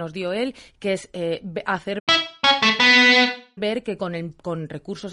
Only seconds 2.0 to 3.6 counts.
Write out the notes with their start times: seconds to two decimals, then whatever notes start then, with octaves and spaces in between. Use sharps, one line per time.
2.09 E4
2.44 C#4
2.62 A3
2.80 B3